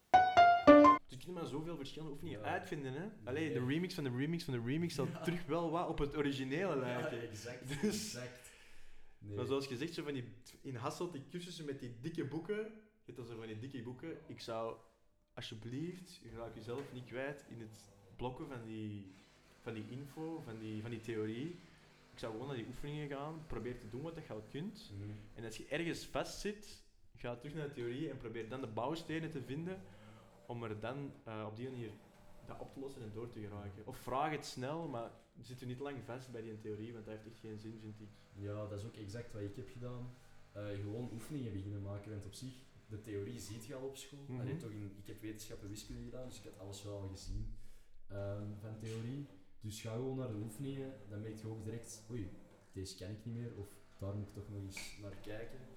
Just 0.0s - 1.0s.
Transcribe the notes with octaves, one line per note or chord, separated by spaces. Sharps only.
F#5
F5
D4
C6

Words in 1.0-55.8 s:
dus je kunt maar zoveel verschillende oefeningen Ja. uitvinden. Hè? Allee, de remix van de remix van de remix zal Ja. terug wel wat op het originele lijken. Ja, exact. Dus- exact. Nee. Maar zoals gezegd, zo van die, in Hasselt, die cursussen met die dikke boeken. Je hebt dan zo van die dikke boeken. Ik zou alsjeblieft, je raakt jezelf niet kwijt in het blokken van die, van die info, van die, van die theorie. Ik zou gewoon naar die oefeningen gaan, probeer te doen wat je kunt. Mhm. En als je ergens vast zit, ga terug naar de theorie en probeer dan de bouwstenen te vinden om er dan eh, op die manier dat op te lossen en door te geraken. Of vraag het snel, maar zit u niet lang vast bij die theorie, want dat heeft echt geen zin, vind ik. Ja, dat is ook exact wat ik heb gedaan. Eh, gewoon oefeningen beginnen maken, want op zich, de theorie ziet je al op school. Allee, toch in, ik heb wetenschappen wiskunde gedaan, dus ik had alles wel al gezien ehm, van theorie. Dus ga gewoon naar de oefeningen, dan merk je ook direct, oei, deze ken ik niet meer, of daar moet ik toch nog eens naar kijken.